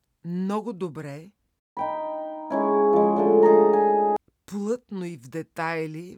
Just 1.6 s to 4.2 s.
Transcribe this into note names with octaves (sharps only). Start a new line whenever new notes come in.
D#4 G5 B5
G#3 C#4 E4
F3 G#3
D3 G#3 A3
D#4 G#4 A4 A#5
G#5